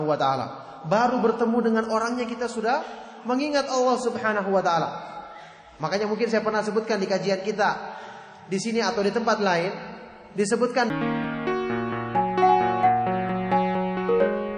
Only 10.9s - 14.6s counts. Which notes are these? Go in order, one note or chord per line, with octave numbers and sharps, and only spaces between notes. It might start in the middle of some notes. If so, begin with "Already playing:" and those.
Already playing: D#3 C#4
A#3
A#3
F#4
A#2
A#2
F#3 G#5
F#4 F#5
G#5
A#2
A#2 F#5
F#3
F#3
F#3 G#5
F#3
F#4
A#4
G#3 C#5